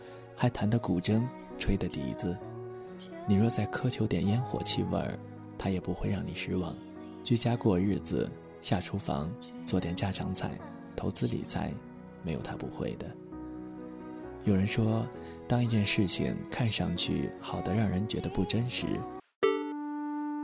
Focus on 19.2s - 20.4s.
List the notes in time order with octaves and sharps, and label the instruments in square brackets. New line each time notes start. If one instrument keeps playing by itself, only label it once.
[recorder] D4 [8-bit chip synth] G4 A4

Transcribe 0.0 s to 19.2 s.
还弹得古筝，吹得笛子。你若再苛求点烟火气味儿，她也不会让你失望。居家过日子，下厨房做点家常菜，投资理财。没有她不会的。有人说，当一件事情看上去好的让人觉得不真实，